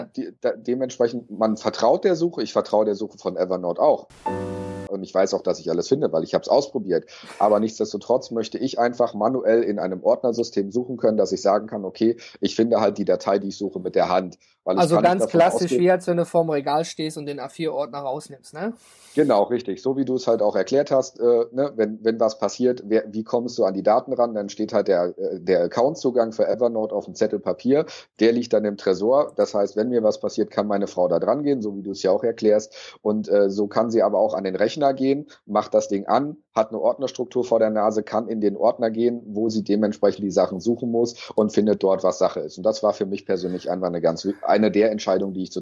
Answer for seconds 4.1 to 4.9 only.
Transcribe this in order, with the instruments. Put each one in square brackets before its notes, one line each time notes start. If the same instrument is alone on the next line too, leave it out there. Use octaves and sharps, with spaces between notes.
[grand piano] G2 F#3 B3 D4 A5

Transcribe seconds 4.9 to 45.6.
Und ich weiß auch, dass ich alles finde, weil ich habe es ausprobiert. Aber nichtsdestotrotz möchte ich einfach manuell in einem Ordnersystem suchen können, dass ich sagen kann, okay, ich finde halt die Datei, die ich suche, mit der Hand. Also ganz klassisch, ausgehen, wie als wenn du vorm Regal stehst und den A4-Ordner rausnimmst, ne? Genau, richtig. So wie du es halt auch erklärt hast, äh, ne, wenn, wenn was passiert, wer, wie kommst du an die Daten ran, dann steht halt der, äh, der Accountzugang für Evernote auf dem Zettel Papier, der liegt dann im Tresor. Das heißt, wenn mir was passiert, kann meine Frau da dran gehen, so wie du es ja auch erklärst. Und äh, so kann sie aber auch an den Rechner gehen, macht das Ding an, hat eine Ordnerstruktur vor der Nase, kann in den Ordner gehen, wo sie dementsprechend die Sachen suchen muss und findet dort, was Sache ist. Und das war für mich persönlich einfach eine ganz eine der Entscheidungen, die ich zu